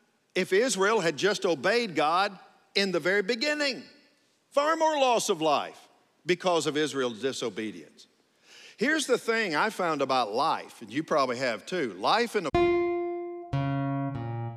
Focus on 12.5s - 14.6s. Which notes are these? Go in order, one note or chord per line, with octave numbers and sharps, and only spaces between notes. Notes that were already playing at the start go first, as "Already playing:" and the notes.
F4
C#3
A#2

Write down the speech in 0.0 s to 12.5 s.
if Israel had just obeyed God in the very beginning. Far more loss of life because of Israel's disobedience. Here's the thing I found about life, and you probably have too life in a